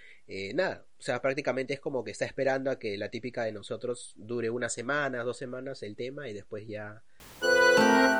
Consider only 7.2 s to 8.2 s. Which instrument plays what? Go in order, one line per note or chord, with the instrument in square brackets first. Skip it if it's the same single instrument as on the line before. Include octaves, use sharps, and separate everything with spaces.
[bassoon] F2 [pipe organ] B4 [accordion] F#6
[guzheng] A3 G4 [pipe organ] C4 A#4